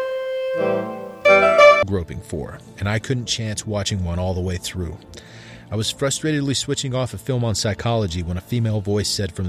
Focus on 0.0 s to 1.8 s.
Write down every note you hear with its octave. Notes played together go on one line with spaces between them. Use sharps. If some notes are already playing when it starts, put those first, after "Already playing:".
Already playing: C5
A2 E3 G3
E2 E3 G3 D5
E5
D5